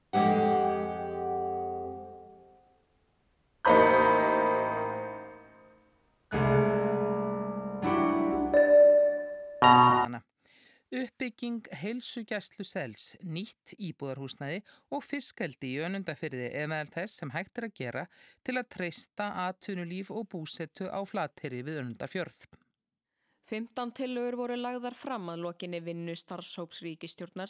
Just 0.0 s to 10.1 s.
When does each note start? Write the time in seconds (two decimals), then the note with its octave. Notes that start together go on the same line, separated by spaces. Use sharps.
0.13 F2 D#3 G#3 G4 F#5
3.65 A1 A#3 D#4 C5 B5 G6
6.31 C2 G#3 A3 F#6
7.82 F#3 D4 E4 F#4 G4
8.54 D5 A6
9.62 B2 A#5